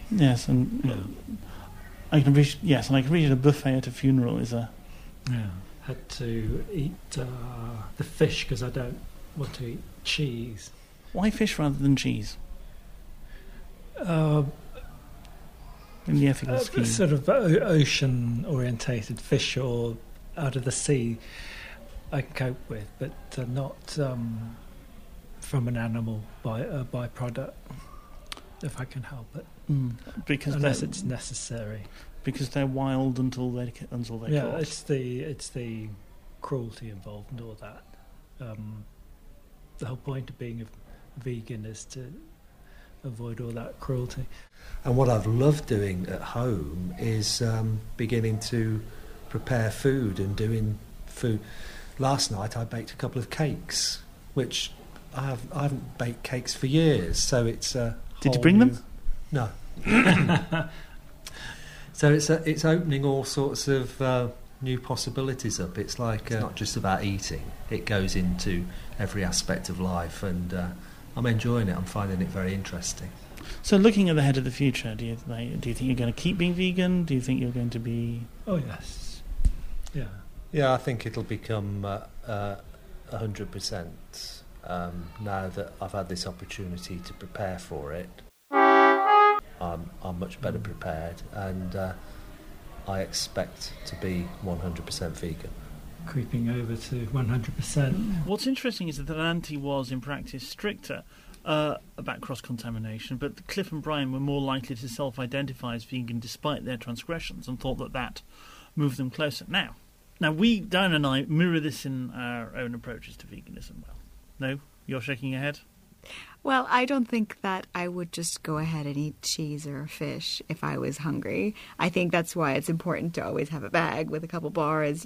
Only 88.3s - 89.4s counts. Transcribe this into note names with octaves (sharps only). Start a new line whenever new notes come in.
C#4 E4 G4
G#4